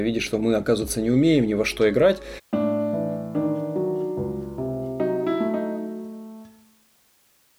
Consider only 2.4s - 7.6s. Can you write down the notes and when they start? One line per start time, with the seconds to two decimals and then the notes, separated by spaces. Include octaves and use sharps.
2.53 A2 D4
2.93 E3
3.35 D#3 D4
3.76 F#3
4.17 C#2
4.58 C3
5.00 F#3 D#4
5.27 E4
5.40 A3
5.54 D#4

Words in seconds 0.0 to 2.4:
Видишь, что мы, оказывается, не умеем ни во что играть.